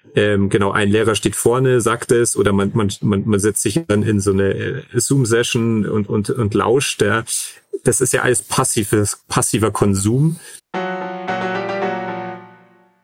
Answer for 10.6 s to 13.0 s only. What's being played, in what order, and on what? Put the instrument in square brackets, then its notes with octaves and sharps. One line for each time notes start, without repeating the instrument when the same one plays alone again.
[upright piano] F3 F#3 F#4
F3
A#2 F#3 F#4
F#3 F#4
F3 G3 G4
G3 G4
A#2 F#3 F#4
F3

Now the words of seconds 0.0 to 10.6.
ähm, genau, ein Lehrer steht vorne, sagt es, oder man, man, man, man setzt sich dann in so eine äh, Zoom-Session und, und, und lauscht. Ja. Das ist ja alles passives, passiver Konsum.